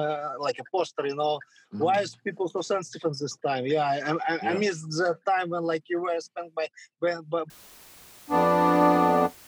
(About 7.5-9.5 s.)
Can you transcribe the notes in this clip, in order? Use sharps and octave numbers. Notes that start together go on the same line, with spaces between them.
F2 B3 D4